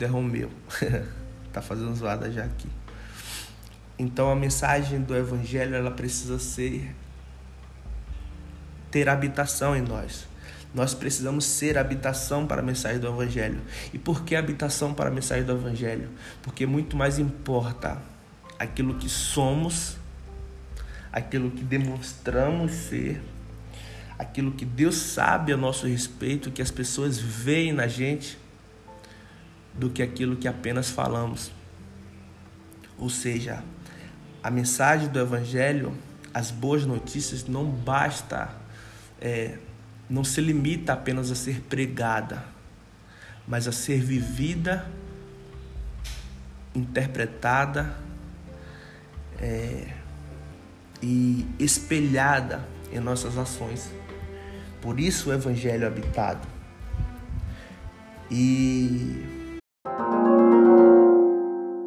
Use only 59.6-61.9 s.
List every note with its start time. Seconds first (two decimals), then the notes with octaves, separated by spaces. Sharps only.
59.85 C3 F3 C4
59.98 A#2 A#3
60.11 A#2 G#3 G#4
60.25 C#4 C#5
60.38 A#2 C4 C5
60.51 A#3 A#4
60.64 F3 F#3 F#4
60.78 F3 F4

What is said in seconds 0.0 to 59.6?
é Romeu. tá fazendo zoada já aqui. Então a mensagem do Evangelho ela precisa ser ter habitação em nós. Nós precisamos ser habitação para a mensagem do Evangelho. E por que habitação para a mensagem do Evangelho? Porque muito mais importa aquilo que somos, aquilo que demonstramos ser, aquilo que Deus sabe a nosso respeito, que as pessoas veem na gente, do que aquilo que apenas falamos. Ou seja, a mensagem do Evangelho, as boas notícias, não basta é, não se limita apenas a ser pregada, mas a ser vivida, interpretada é, e espelhada em nossas ações. Por isso o Evangelho é habitado. E,